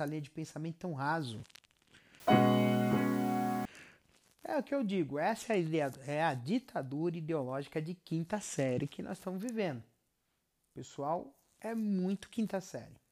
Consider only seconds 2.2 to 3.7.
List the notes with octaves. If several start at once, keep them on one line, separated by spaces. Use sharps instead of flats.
B2 G#3 C#4 D#5 F#5
B2 G#3 C#4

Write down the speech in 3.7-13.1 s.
É o que eu digo, essa é a, é a ditadura ideológica de quinta série que nós estamos vivendo. Pessoal, é muito quinta série,